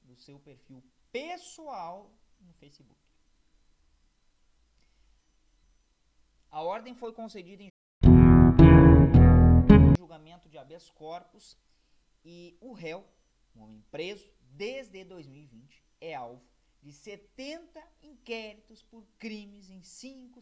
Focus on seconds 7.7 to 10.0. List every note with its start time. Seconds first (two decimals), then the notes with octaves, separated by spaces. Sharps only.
8.03 F#1 E2 B2
8.59 E1 D#2 C#3 E3
9.14 E1 E2 B2
9.69 E1 D#2 C#3 G#3